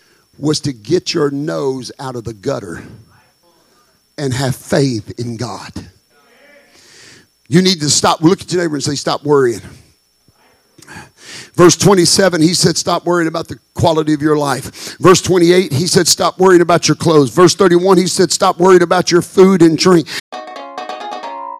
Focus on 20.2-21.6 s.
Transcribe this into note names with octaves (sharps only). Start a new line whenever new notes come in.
D#4 F#4
F#4
C#4 F4
D#4 F#4
D#4 F#4
F4 G#4
D#4 F#4
C#4 F4 A#5
B5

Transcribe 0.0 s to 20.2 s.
was to get your nose out of the gutter and have faith in God. You need to stop. Look at your neighbor and say, Stop worrying. Verse 27, he said, Stop worrying about the quality of your life. Verse 28, he said, Stop worrying about your clothes. Verse 31, he said, Stop worrying about your food and drink.